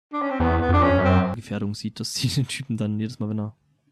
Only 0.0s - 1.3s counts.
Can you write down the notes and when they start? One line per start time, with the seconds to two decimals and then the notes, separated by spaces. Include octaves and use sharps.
0.13 D4
0.22 C#4
0.31 C4
0.40 E2 B3
0.61 B3
0.69 F2 D4
0.83 C#4
0.98 F#2
1.05 C4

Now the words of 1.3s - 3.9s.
Gefährdung sieht, dass sie den Typen dann jedes Mal, wenn er